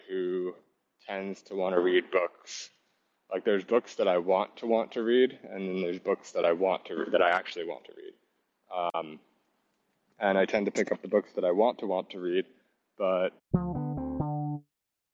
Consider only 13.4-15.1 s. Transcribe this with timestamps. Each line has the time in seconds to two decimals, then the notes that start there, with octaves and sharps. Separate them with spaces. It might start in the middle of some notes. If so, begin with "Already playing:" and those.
13.53 D2 F3
13.75 D3 B3
13.97 D2 C4
14.19 D3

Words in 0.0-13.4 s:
who tends to want to read books, like there's books that I want to want to read, and then there's books that I want to that I actually want to read. Um, and I tend to pick up the books that I want to want to read, but